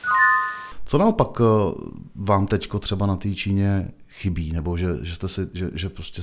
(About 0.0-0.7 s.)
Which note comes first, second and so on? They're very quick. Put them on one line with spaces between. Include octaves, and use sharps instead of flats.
F#6 D#6 C6 A#6 A6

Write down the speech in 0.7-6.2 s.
Co naopak eh, vám teďko třeba na té Číně chybí, nebo že, že, jste si, že, že prostě